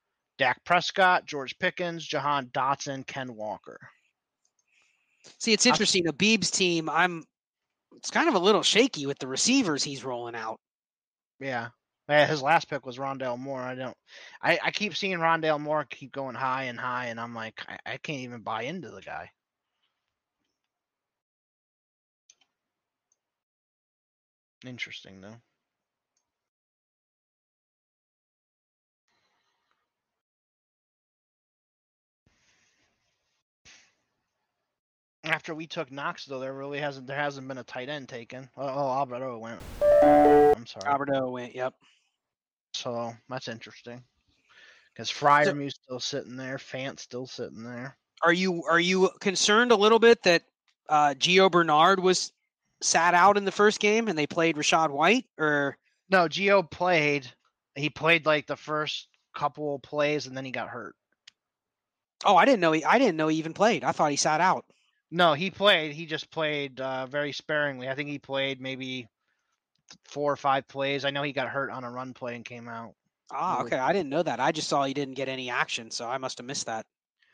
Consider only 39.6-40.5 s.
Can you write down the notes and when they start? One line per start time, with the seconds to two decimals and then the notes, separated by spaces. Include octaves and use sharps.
39.81 D5
39.92 E5
40.02 D4 F#5
40.25 A4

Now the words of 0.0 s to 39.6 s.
Dak Prescott, George Pickens, Jahan Dotson, Ken Walker. See, it's interesting. Habib's team, I'm it's kind of a little shaky with the receivers he's rolling out. Yeah. Yeah, his last pick was Rondale Moore. I don't. I, I keep seeing Rondale Moore keep going high and high, and I'm like, I, I can't even buy into the guy. Interesting though. After we took Knox, though, there really hasn't there hasn't been a tight end taken. Oh, oh Alberto went.